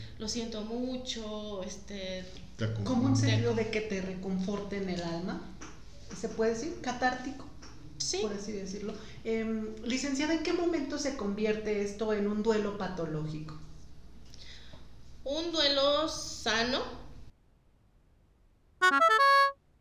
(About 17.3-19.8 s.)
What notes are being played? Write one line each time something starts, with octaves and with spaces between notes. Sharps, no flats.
F#4
C#4
E5
A4
C#5